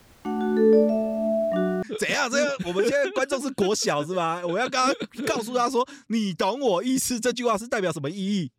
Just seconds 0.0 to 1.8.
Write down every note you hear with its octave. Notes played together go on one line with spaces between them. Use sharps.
A3 D4 F#4 F#5
F#4
A4
D5
E5
F#3 D4 F#4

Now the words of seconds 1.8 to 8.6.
怎样？这个我们现在观众是国小是吧？我要刚刚告诉他说，你懂我意思？这句话是代表什么意义？